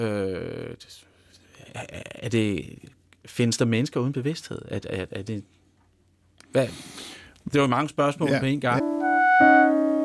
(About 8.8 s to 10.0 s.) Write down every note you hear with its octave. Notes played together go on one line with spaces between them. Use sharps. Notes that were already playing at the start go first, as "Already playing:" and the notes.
Already playing: D4 E4
F#5
C#4 D#4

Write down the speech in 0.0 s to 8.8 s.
Øh, er det, findes der mennesker uden bevidsthed? Er, er, er det, hvad? Det var mange spørgsmål Ja, på en gang.